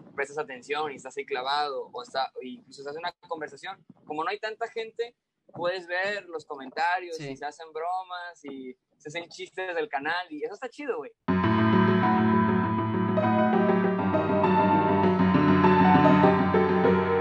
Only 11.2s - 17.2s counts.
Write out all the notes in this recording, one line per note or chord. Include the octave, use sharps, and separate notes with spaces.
F#2
A2
A2
F#3
F#3
A2 F#5
A2
F#3
F#3
A2
A2
F#3
F#3
D#5
A2 F#5
A2 F#5
F#3 G4
F#3 G4
F#3 G4
G2
D#3 D#5
G2
F#3 A5
G2
D#3
G2
F#3
F#2
D3
F#2
F#3 A5
F#2 F#5
D3
D#5
F#2
F#2 G4
F#2
F#3 A4
F#3
F#2 A#4